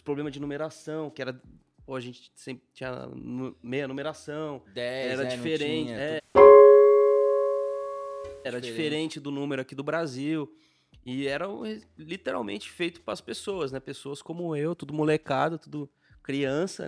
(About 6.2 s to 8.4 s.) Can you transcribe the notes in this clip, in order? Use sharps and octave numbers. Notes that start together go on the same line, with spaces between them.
G#4 C#5 C6